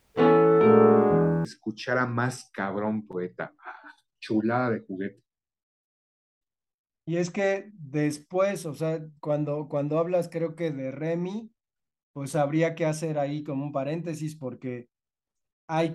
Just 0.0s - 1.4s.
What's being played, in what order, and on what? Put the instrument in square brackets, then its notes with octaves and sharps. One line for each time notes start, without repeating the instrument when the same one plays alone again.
[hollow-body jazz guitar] E3 B3 C#4 [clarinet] A4
[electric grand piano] A#2 A3 [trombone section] G#3 D4 F#4 [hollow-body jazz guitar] A#4
[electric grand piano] E2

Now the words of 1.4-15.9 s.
escuchara más cabrón, poeta. Ah, chulada de juguete. Y es que después, o sea, cuando, cuando hablas creo que de Remy, pues habría que hacer ahí como un paréntesis porque hay